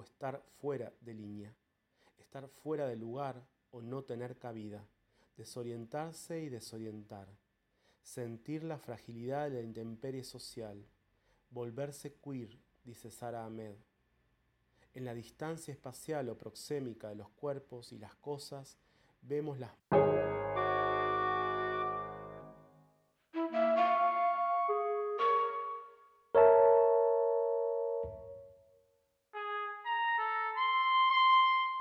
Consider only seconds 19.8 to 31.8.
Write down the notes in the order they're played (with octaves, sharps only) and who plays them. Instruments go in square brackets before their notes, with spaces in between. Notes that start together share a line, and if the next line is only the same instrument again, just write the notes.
[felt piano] G#1 G#4 C#5
[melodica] F#4 D6
[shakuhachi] E4
[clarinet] A#3 [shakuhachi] E5
[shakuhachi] F5 [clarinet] C#6
[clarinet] G#4
[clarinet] A#4 [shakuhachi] C#6
[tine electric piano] A#4 C#5 E5 A5
[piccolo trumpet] G#4
A#5
A4
C6
C6